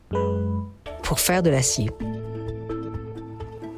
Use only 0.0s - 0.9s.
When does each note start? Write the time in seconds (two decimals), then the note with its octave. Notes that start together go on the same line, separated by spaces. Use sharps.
0.11 F#2 G#3 B4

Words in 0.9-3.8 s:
pour faire de l'acier.